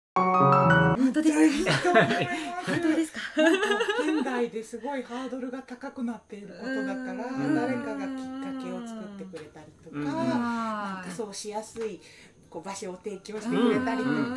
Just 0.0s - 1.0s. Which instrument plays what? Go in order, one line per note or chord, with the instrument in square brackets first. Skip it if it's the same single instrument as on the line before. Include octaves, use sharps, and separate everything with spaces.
[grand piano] F#3 C#6
D#6
C#3
E6
E2
F#6